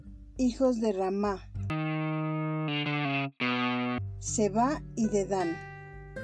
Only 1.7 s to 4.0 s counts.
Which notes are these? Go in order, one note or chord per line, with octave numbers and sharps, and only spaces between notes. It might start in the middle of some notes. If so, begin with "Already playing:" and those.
Already playing: D#3
D3
D3
C#3
B2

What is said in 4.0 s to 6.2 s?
Seba y Dedán.